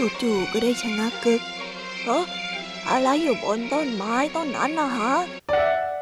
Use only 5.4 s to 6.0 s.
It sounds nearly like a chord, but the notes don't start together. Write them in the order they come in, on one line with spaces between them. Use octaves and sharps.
D5 F#5 E5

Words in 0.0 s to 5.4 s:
จู่ๆก็ได้ชะงักกึกเฮ้อะไรอยู่บนต้นไม้ต้นนั้นนะฮะ